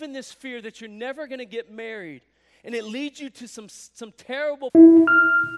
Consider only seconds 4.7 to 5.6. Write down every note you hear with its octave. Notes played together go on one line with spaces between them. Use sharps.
E4
F6